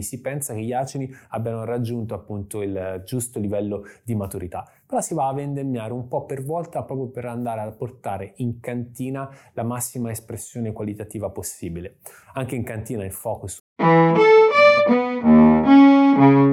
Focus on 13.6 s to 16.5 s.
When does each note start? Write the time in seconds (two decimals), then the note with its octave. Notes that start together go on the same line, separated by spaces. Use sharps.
13.79 E3
14.15 A4
14.52 D5
14.89 B3
15.23 D#2
15.67 C#4
16.16 C#3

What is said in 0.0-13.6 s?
si pensa che gli acini abbiano raggiunto appunto il giusto livello di maturità però si va a vendemmiare un po' per volta proprio per andare a portare in cantina la massima espressione qualitativa possibile. Anche in cantina il focus